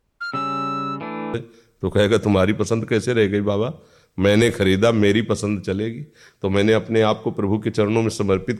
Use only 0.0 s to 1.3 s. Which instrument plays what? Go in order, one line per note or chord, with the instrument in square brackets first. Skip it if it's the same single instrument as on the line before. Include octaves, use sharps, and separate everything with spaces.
[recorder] F6
[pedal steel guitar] C#3 G3 C#4 [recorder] E6
[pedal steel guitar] E3 A3 D4